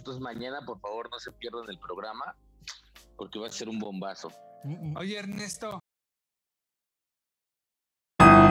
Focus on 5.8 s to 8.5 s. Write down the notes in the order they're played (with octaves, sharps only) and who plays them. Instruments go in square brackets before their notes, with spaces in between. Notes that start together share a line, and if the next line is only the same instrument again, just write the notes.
[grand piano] G1 D#6 [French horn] E4